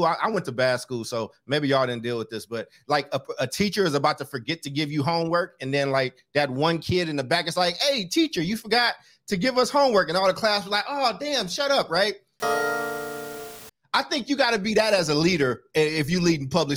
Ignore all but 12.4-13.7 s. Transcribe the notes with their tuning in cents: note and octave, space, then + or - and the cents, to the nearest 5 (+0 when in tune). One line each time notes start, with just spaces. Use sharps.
D3 +0 A#3 +0 D#5 +10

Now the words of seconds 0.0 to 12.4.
I, I went to bad school, so maybe y'all didn't deal with this, but like a, a, teacher is about to forget to give you homework, and then like that one kid in the back is like, "Hey, teacher, you forgot to give us homework," and all the class was like, "Oh, damn, shut up!" Right?